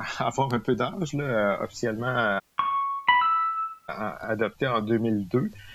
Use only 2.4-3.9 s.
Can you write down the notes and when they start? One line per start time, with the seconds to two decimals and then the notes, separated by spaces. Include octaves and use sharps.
2.59 C#6
3.08 B5
3.21 E6